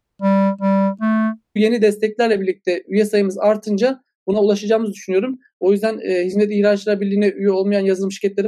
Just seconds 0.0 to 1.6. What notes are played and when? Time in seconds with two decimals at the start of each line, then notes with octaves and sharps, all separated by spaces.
0.22 G3
0.61 G3
1.01 A3